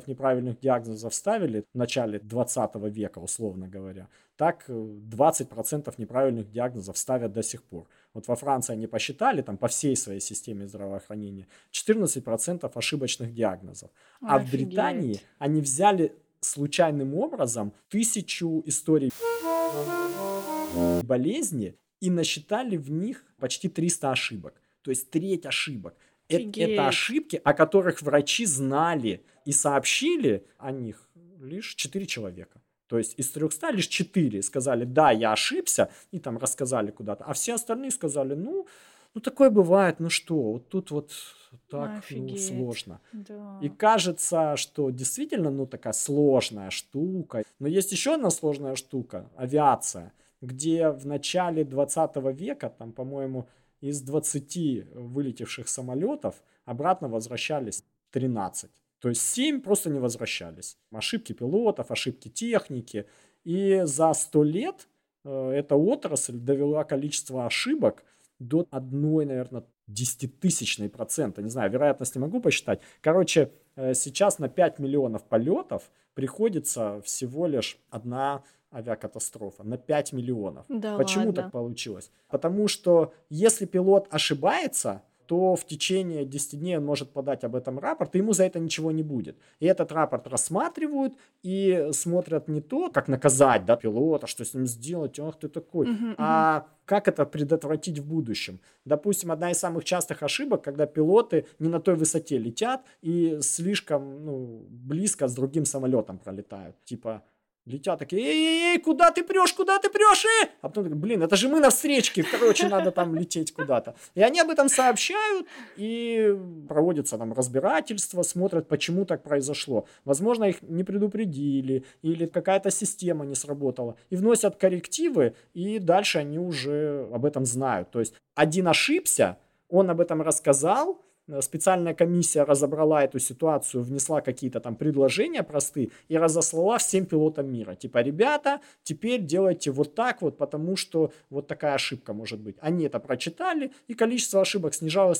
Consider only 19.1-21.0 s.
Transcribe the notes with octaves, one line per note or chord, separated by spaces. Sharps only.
A#4
E4
D3
F4
G3
D#4
F2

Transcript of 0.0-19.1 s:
неправильных диагнозов ставили в начале 20 века, условно говоря, так 20% неправильных диагнозов ставят до сих пор. Вот во Франции они посчитали, там по всей своей системе здравоохранения, 14% ошибочных диагнозов. А Офигеть. в Британии они взяли случайным образом тысячу историй